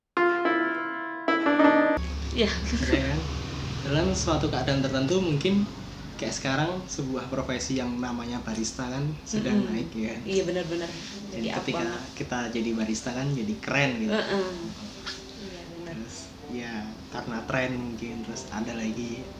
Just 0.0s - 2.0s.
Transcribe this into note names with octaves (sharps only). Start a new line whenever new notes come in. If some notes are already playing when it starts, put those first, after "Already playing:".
F4
E4
E4
D4
D#4
D4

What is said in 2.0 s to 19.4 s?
Iya. ya kan dalam suatu keadaan tertentu mungkin kayak sekarang sebuah profesi yang namanya barista kan sedang Mm-mm. naik ya Iya, benar-benar. jadi Jadi ketika apa? kita jadi barista kan jadi keren gitu. Iya, benar. terus ya karena tren mungkin terus ada lagi